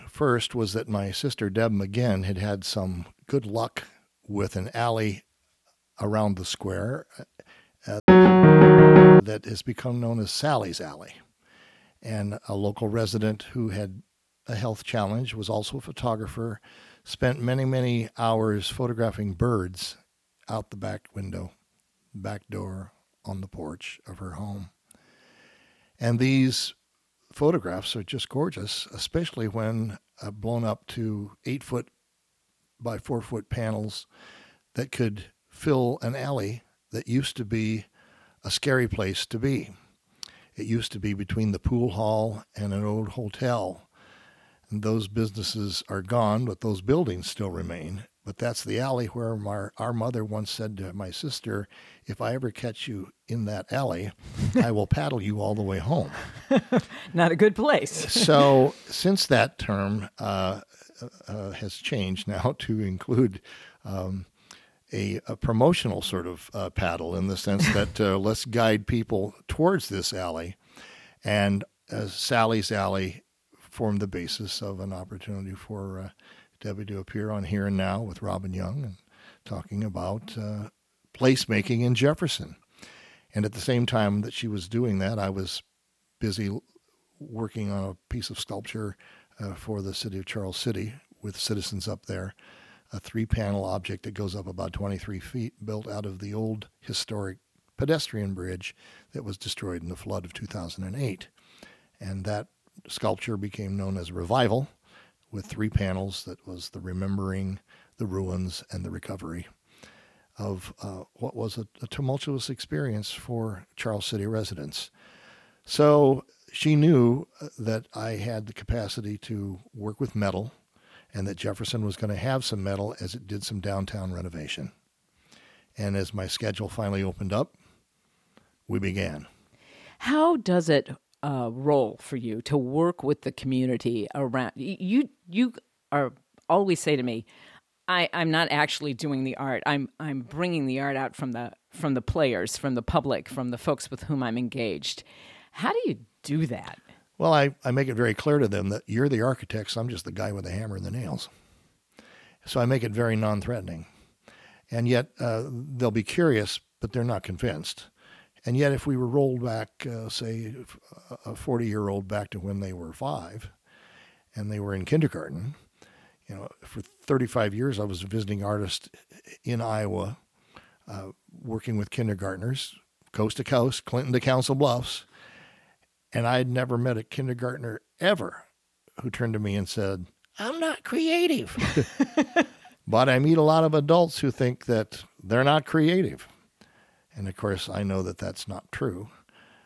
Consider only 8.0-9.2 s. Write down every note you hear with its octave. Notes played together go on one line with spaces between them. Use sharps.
F#3
F#3
D#3
F#3
D#3
F#3